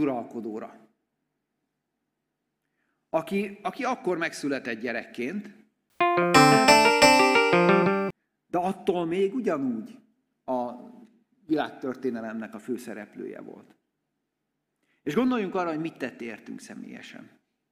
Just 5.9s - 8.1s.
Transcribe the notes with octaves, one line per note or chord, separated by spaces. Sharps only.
F4
F3
D3 C4
A3
A3 D4
A#4
C4 D4
G4
A#4
F3
G3
G3